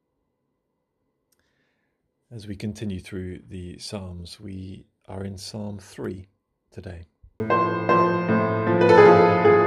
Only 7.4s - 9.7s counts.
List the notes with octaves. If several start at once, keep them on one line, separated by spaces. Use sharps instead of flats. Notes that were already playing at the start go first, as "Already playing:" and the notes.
Already playing: A2
F3 C5
F3 C5
A2
F3
B4
A4
G#4
F3 F4
F3 G#4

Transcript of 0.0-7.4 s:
As we continue through the Psalms, we are in Psalm 3 today,